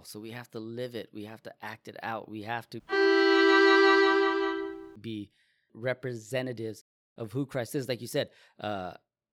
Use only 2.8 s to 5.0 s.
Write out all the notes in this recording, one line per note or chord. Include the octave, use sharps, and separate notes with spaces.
E4 G4